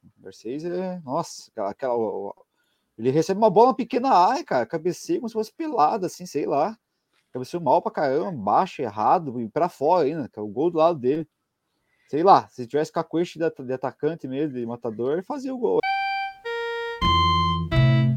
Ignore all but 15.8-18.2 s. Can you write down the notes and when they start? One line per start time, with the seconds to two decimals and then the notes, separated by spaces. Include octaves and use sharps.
15.83 G5
16.45 A#4
17.02 F2 E3 C6
17.72 A2 C3 E4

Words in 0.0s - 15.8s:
O Garcês é. Nossa, aquela. aquela ele recebe uma bola pequena área, cara, cabeceia como se fosse pelada, assim, sei lá. Cabeceou mal pra caramba, baixo, errado, e pra fora ainda, cara, o gol do lado dele. Sei lá, se tivesse cacuete de, de atacante mesmo, de matador, ele fazia o gol